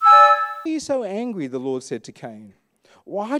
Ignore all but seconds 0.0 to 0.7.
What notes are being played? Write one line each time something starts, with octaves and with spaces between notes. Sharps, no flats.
D5 G#5 E6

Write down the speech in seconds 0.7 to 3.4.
you so angry? The Lord said to Cain. Why